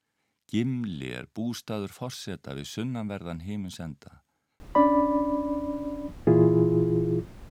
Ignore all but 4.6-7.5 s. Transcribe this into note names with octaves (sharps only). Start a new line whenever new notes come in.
C#4 D4 D5 B5
A#2 E3 E4 F4 G#4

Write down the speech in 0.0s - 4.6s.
Gimli er bústaður forseta við sunnanverðan heiminsenda